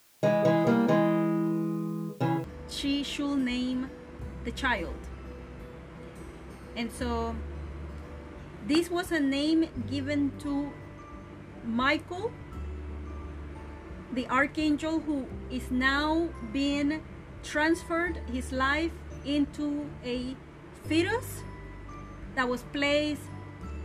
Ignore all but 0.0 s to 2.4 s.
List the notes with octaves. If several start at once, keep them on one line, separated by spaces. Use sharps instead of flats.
E3 G#3
E3 G#3
G3 A#3
E3 G#3
C#3 E3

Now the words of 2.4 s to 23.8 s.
she should name the child. And so this was a name given to Michael, the archangel who is now being transferred his life into a fetus that was placed